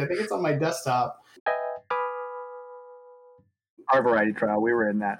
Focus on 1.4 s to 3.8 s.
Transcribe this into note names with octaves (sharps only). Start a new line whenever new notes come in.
B4 D#5 E5 G5 G#5
B4 G#5 B5 D6 D#6 F6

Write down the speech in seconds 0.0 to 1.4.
I think it's on my desktop.